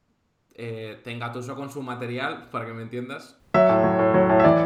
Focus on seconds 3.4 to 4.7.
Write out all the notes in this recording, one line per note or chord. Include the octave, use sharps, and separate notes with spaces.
F#3 E5
A2
F#3
A2
F#3
A2
E5
E3 D5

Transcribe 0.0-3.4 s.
eh, te engatusó con su material, para que me entiendas.